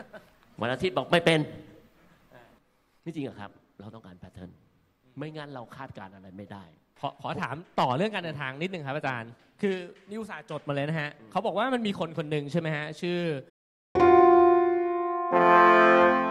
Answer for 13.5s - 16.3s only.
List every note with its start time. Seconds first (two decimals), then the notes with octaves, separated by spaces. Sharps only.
13.95 F4 F#4
15.31 F3 A3 C4